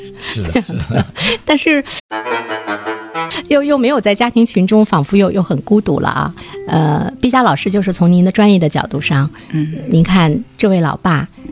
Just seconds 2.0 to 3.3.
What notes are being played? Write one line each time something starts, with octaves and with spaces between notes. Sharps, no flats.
A2
B2
A#2
A2
G#2
A2
E3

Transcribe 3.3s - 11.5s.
又又没有在家庭群中，仿佛又又很孤独了啊。呃，毕加老师就是从您的专业的角度上，嗯，您看这位老爸，